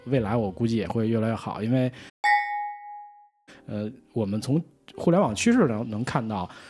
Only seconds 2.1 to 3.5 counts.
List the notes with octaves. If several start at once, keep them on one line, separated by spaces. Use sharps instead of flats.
G#5 A#6 B6